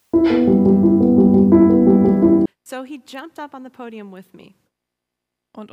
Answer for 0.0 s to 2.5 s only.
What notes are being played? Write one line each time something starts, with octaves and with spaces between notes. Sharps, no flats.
E4
B3
G3
G3
E4
B3
G3
G3
E4
B3
G3
G3
E4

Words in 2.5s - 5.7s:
So he jumped up on the podium with me. Und